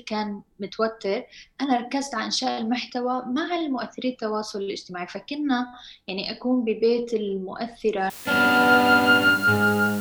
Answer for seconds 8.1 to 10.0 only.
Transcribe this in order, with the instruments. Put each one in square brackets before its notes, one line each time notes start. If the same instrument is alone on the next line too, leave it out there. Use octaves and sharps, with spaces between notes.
[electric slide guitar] G3 C#4 D4 [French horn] B3 [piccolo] F6
[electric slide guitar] G#2 [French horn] G#4